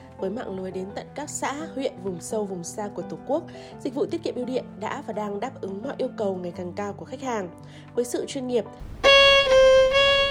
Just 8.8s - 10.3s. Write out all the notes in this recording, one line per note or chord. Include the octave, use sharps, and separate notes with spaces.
C#5
C5
C#5